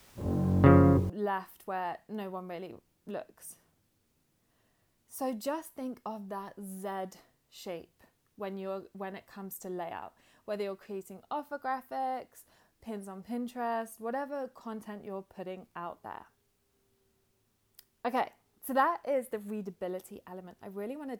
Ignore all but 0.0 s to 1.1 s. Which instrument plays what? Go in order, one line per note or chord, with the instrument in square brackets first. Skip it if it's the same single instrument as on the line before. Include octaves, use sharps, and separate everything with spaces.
[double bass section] F#1
[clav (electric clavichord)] C#3 F3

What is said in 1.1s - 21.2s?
left where no one really looks. So just think of that Z shape when you're when it comes to layout, whether you're creating offer graphics, pins on Pinterest, whatever content you're putting out there. Okay, so that is the readability element I really wanted